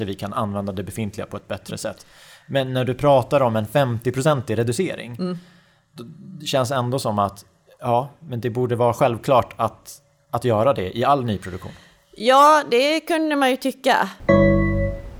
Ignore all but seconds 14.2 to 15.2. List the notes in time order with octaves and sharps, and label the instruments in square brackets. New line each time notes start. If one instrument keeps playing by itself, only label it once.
[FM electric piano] G1 G2 E4 C#5 B6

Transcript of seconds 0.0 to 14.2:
vi kan använda det befintliga på ett bättre sätt. Men när du pratar om en 50-procentig reducering, mm. det känns ändå som att ja, men det borde vara självklart att, att göra det i all nyproduktion. Ja, det kunde man ju tycka.